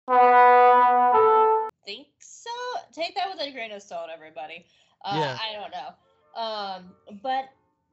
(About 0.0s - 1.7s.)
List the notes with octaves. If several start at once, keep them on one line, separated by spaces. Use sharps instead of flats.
B3
B3
A4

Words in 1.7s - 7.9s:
think so. Take that with a grain of salt, everybody. Uh, Yeah. I don't know. Um, but